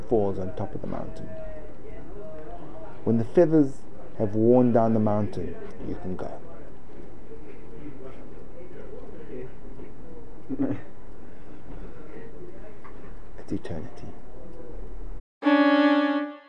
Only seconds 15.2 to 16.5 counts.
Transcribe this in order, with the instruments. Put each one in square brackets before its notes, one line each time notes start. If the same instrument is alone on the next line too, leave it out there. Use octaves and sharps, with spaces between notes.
[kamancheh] C#4 D4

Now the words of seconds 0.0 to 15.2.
falls on top of the mountain. When the feathers have worn down the mountain, you can go. It's eternity.